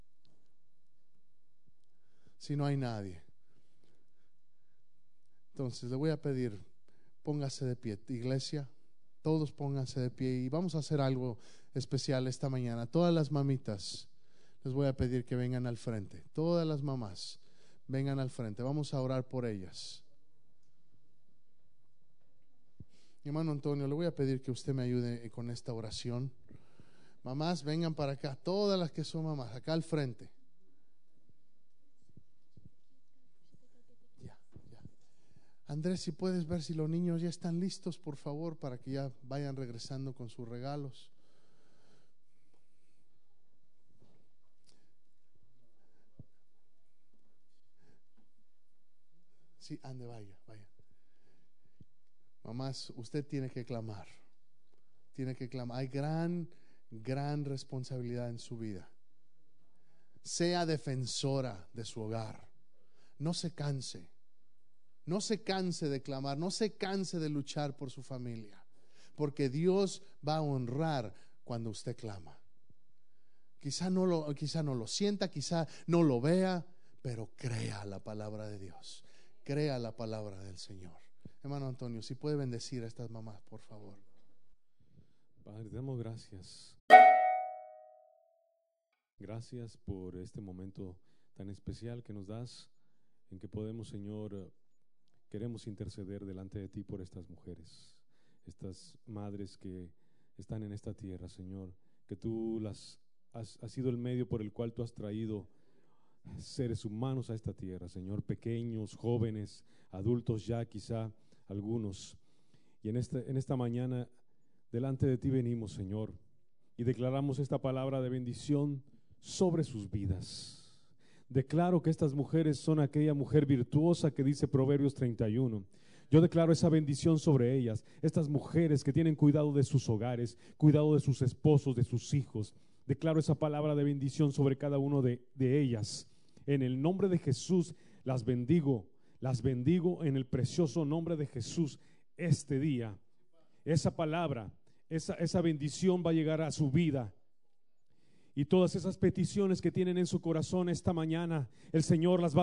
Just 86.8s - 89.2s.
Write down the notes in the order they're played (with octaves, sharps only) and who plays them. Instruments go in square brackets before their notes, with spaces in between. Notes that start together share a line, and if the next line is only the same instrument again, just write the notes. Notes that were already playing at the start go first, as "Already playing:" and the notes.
[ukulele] D#5 E5 F#5